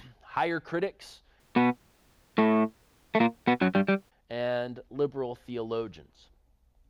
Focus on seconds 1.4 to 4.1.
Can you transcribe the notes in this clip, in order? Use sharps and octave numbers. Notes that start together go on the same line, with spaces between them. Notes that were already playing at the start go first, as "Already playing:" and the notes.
B2 B3
A2 A3
A3
A#2 A#3
B2 B3
F#2 F#3
G2 G3
G3